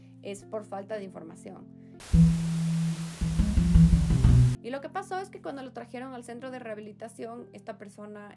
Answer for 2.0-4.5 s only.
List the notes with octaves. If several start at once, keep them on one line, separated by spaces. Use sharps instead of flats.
E3
E3
G#3
F3
E3
D3
C3
C3
B2